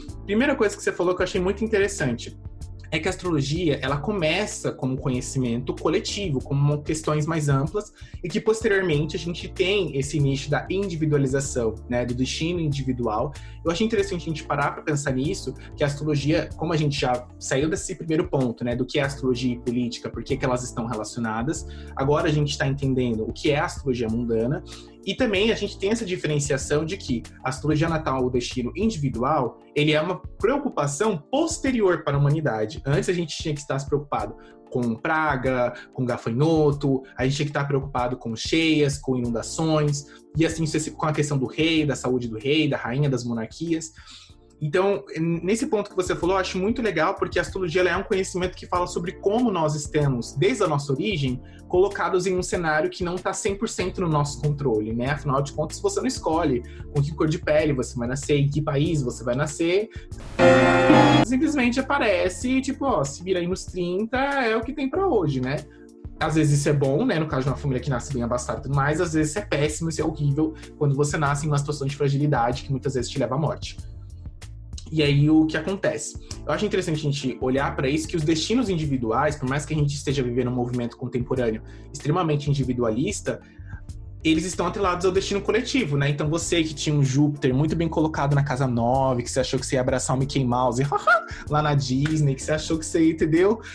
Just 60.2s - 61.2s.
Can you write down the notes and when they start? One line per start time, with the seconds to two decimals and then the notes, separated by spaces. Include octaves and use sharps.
60.39 B1 C4 F4 A5
60.90 C3 A#3 D4 D#4 G#4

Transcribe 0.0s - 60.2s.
Primeira coisa que você falou que eu achei muito interessante é que a astrologia ela começa como conhecimento coletivo, como questões mais amplas, e que posteriormente a gente tem esse nicho da individualização, né, do destino individual. Eu achei interessante a gente parar para pensar nisso, que a astrologia, como a gente já saiu desse primeiro ponto, né, do que é astrologia e política, por que, que elas estão relacionadas, agora a gente está entendendo o que é astrologia mundana e também a gente tem essa diferenciação de que a astrologia natal, o destino individual, ele é uma preocupação posterior para a humanidade. Antes a gente tinha que estar se preocupado com praga, com gafanhoto, a gente tinha que estar preocupado com cheias, com inundações, e assim com a questão do rei, da saúde do rei, da rainha, das monarquias. Então, nesse ponto que você falou, eu acho muito legal, porque a astrologia é um conhecimento que fala sobre como nós estamos, desde a nossa origem, colocados em um cenário que não está 100% no nosso controle, né? Afinal de contas, você não escolhe com que cor de pele você vai nascer, em que país você vai nascer, você